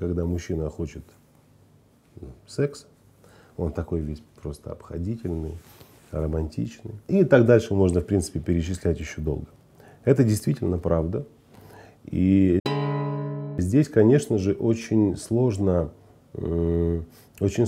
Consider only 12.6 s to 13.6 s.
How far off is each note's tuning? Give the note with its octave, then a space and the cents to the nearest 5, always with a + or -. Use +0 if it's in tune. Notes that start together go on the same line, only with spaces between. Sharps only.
D3 -30 G#3 +5 B5 +0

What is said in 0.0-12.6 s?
когда мужчина хочет секс. Он такой весь просто обходительный, романтичный. И так дальше можно, в принципе, перечислять еще долго. Это действительно правда. И